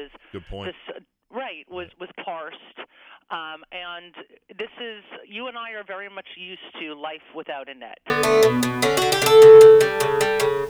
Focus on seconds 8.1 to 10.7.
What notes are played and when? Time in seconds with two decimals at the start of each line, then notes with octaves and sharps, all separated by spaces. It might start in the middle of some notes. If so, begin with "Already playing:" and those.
Already playing: D3 B3
8.23 A3
8.43 B2
8.63 B2
8.82 D3 C#4
8.97 D3 F#4
9.12 G4
9.22 D3 A4
9.42 C#3
9.61 C#3
9.81 G3
10.00 C#3
10.21 G3
10.40 C#3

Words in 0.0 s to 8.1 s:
was Good point. this, right was was parsed, um, and this is you and I are very much used to life without a net.